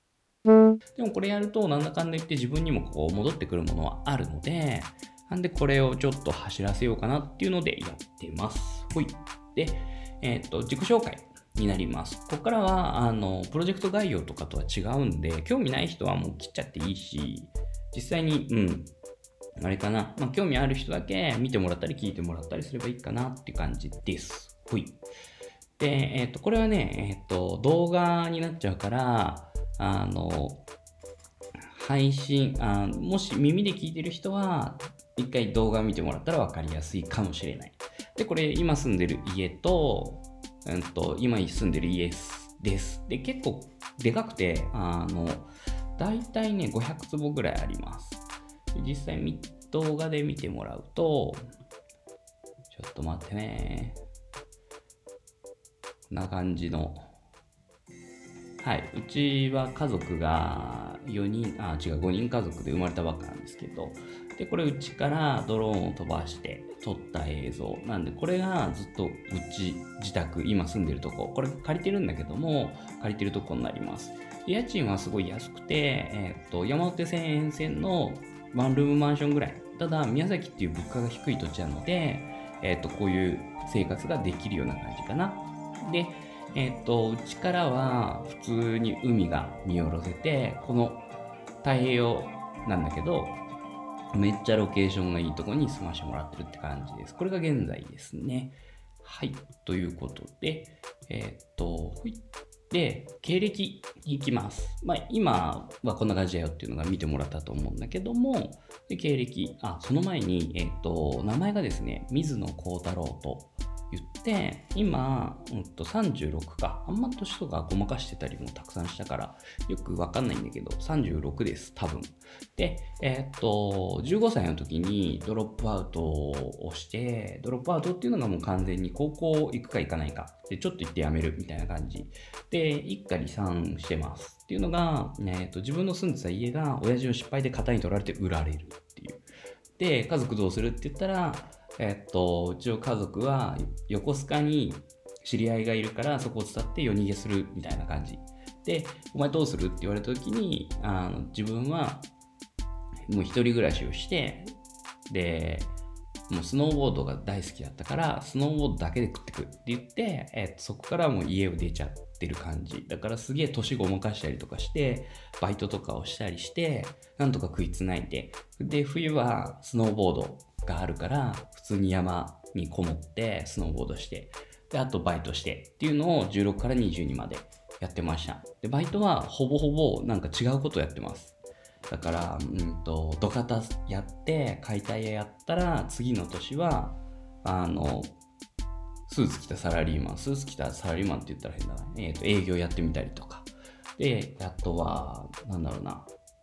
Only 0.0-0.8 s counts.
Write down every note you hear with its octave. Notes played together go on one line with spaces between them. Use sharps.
A3